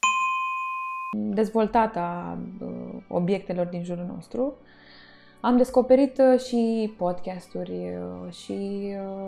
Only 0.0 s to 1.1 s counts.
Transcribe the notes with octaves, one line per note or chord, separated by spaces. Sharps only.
C6 D#7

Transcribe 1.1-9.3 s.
dezvoltată a uh, obiectelor din jurul nostru. Am descoperit uh, și podcasturi uh, și